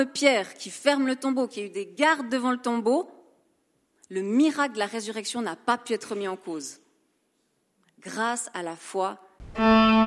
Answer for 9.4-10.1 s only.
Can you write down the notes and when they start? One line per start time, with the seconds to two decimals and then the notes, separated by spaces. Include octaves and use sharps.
9.57 A3